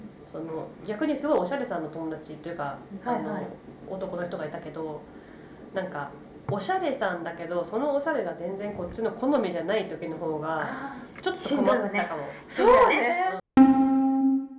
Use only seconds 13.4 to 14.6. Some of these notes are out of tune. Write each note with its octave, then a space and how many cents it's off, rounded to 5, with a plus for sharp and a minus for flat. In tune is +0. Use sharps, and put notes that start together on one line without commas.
C4 +40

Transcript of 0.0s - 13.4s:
その逆にすごいおしゃれさんの友達というか、はいはい。あの男の人がいたけどなんかおしゃれさんだけどそのおしゃれが全然こっちの好みじゃない時の方がちょっと困ったかも、そうね。